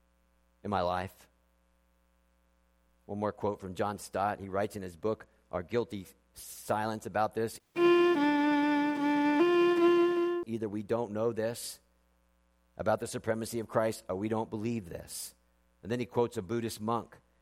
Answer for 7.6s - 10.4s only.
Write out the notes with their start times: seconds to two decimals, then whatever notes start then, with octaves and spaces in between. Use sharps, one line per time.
7.77 F4
8.18 D4
8.99 D4
9.40 F4
9.81 F4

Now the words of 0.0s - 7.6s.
in my life. One more quote from John Stott. He writes in his book, Our Guilty Silence, about this.